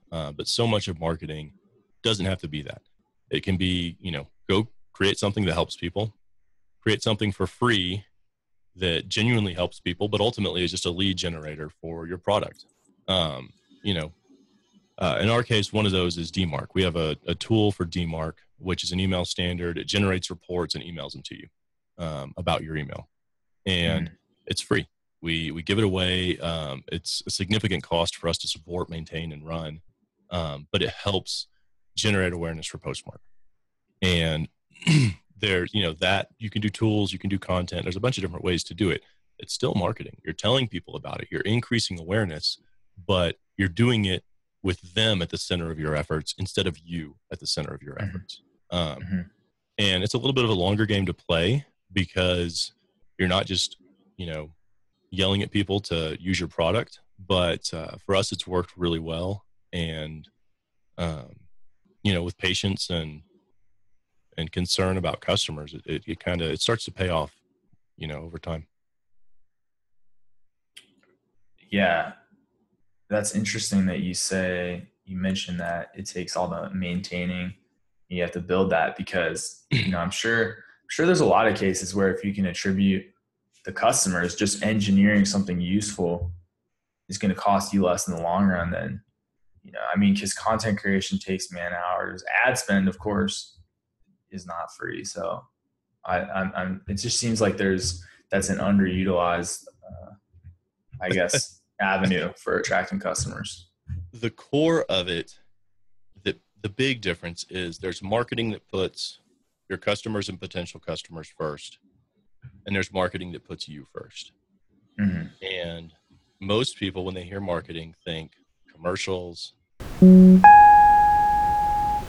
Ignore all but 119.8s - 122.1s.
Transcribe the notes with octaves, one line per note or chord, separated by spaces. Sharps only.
F#3
G#5